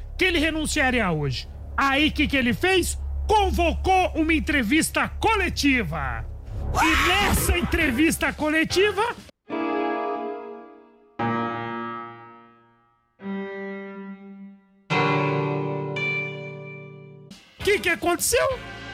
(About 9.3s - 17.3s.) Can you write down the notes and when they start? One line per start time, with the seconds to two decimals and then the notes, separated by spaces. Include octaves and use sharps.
9.50 A#3 D4 E4 G#4
11.19 A#2
13.20 G3
14.90 A#2 D3 F#3 G3 D4
15.96 D5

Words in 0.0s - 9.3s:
que ele renunciaria hoje. Aí o que, que ele fez? Convocou uma entrevista coletiva. E nessa entrevista coletiva,